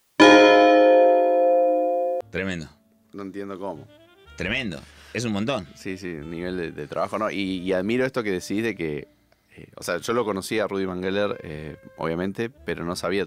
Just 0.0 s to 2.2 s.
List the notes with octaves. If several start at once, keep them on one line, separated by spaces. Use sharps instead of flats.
D#4 F#4 G#4 A4 C5 F5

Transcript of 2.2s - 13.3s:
Tremendo. No entiendo cómo. Tremendo. Es un montón. Sí, sí, nivel de, de trabajo, ¿no? Y, y admiro esto que decís de que. eh, o sea, yo lo conocía a Rudy Van Geller, eh, obviamente, pero no sabía